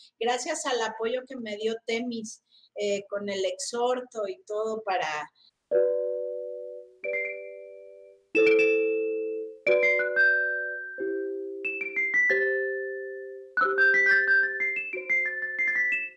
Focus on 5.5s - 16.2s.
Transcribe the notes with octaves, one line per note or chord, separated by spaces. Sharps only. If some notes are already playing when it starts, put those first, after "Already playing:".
F#4 B4 D5
G4 B4 D5 D7
C7
D7
E4 A4 C5 E7
D7
E7
F#4 B4 D5 D7
C7
F#6
G6
E4 G4 C5
E7
D7
C7
B6
G4 C5 A6
F#6
G4 C5 E6
G6
B6
G6
A6
G6
A6
C7
E7
F#4 C5 D7
C7
A6
A6
C7
A6
B6
E7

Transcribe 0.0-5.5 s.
gracias al apoyo que me dio Temis eh, con el exhorto y todo para,